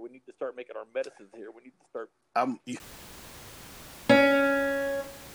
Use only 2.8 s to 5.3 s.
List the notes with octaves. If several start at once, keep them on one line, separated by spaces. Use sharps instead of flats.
C#4